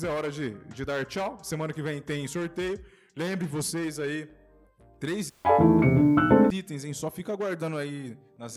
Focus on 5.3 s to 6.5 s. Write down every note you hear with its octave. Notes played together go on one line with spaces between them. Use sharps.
A4 D5 F5 G#5 B5
E2 D#3 A3 E4
E1 C3 C#7
D3
B1 E6 F#6
G#3 A3 C4 D4 A4